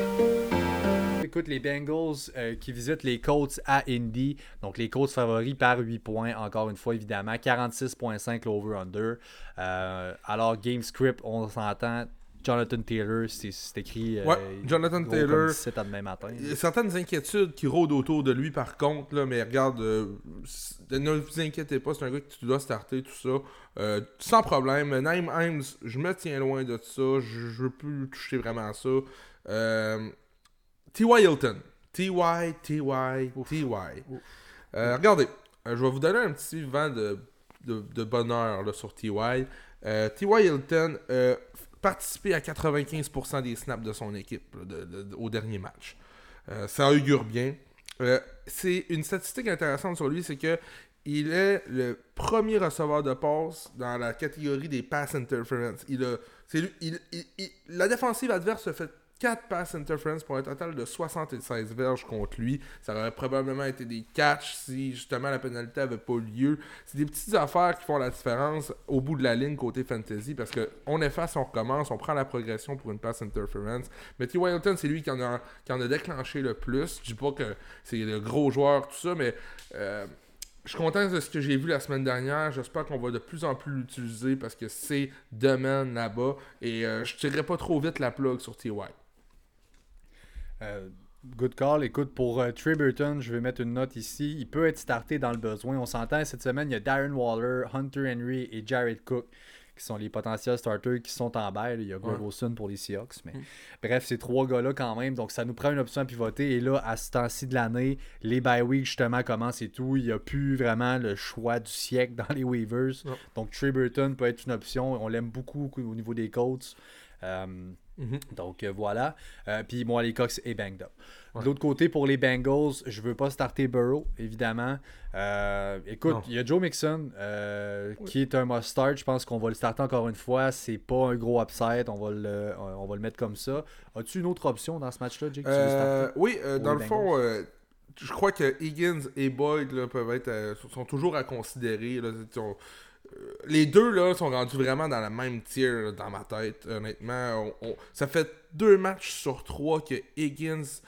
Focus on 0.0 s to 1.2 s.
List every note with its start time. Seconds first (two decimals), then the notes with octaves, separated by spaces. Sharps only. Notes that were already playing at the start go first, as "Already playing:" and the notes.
Already playing: G3 A#4
0.19 A#3
0.51 F2
0.84 G3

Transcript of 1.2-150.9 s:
Écoute, les Bengals euh, qui visitent les Colts à Indy. Donc, les Colts favoris par 8 points, encore une fois, évidemment. 46.5 l'over-under. Euh, alors, game script, on s'entend. Jonathan Taylor, c'est c'est écrit. euh, Ouais, Jonathan gros Taylor. comme 17 à demain matin. Il y a certaines inquiétudes qui rôdent autour de lui, par contre, là, mais regarde, euh, ne vous inquiétez pas, c'est un gars que tu dois starter, tout ça, euh, sans problème. Naim Himes, je me tiens loin de ça, je, je veux plus toucher vraiment à ça. Euh, T.Y. Hilton. T.Y., T.Y., T.Y. Regardez, je vais vous donner un petit vent de, de, de bonheur là, sur T.Y. T.Y. Hilton participé à 95% des snaps de son équipe au dernier match. Euh, ça augure bien. Euh, c'est une statistique intéressante sur lui, c'est que il est le premier receveur de passe dans la catégorie des pass interference. Il a, la défensive adverse a fait 4 pass interference pour un total de 76 verges contre lui. Ça aurait probablement été des catchs si justement la pénalité avait pas lieu. C'est des petites affaires qui font la différence au bout de la ligne côté fantasy parce que on efface, on recommence, on prend la progression pour une pass interference. Mais T. Wilton, c'est lui qui en, a, qui en a déclenché le plus. Je dis pas que c'est le gros joueur, tout ça, mais euh, je suis content de ce que j'ai vu la semaine dernière. J'espère qu'on va de plus en plus l'utiliser parce que c'est domaine là-bas. Et euh, je tirerai pas trop vite la plug sur T.Y. Euh, good call. Écoute, pour euh, Trey Burton, je vais mettre une note ici. Il peut être starté dans le besoin. On s'entend cette semaine, il y a Darren Waller, Hunter Henry et Jared Cook qui sont les potentiels starters qui sont en bail. Il y a Greg Wilson pour les Seahawks. Mais... Mm. Bref, ces trois gars-là quand même. Donc ça nous prend une option à pivoter. Et là, à ce temps-ci de l'année, les bye weeks justement commencent et tout. Il n'y a plus vraiment le choix du siècle dans les waivers. Donc Trey Burton peut être une option. On l'aime beaucoup au niveau des coachs. Mhm. donc euh, voilà. Euh, puis moi, les Cox est banged up. Ouais. De l'autre côté, pour les Bengals, je veux pas starter Burrow, évidemment. Euh, écoute, il y a Joe Mixon qui est un must-start. Je pense qu'on va le starter encore une fois. C'est pas un gros upside. On va le, on va le mettre comme ça. As-tu une autre option dans ce match-là, Jake? oui, dans le fond, je crois que Higgins et Boyd là, peuvent être, sont toujours à considérer. là. Les deux là, sont rendus vraiment dans la même tier dans ma tête, honnêtement. On- on- ça fait deux matchs sur trois que Higgins